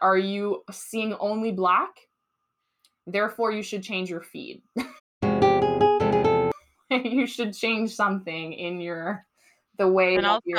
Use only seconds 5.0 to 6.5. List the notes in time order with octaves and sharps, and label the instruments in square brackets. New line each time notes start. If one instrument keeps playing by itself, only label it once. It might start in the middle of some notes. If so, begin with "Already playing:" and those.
[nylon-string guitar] E2 C3 F3 G#3 F#4
G4
G#4
G#4
E2 C3 F3 G#3 A4
G#4
A4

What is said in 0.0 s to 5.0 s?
are you seeing only black? Therefore, you should change your feed.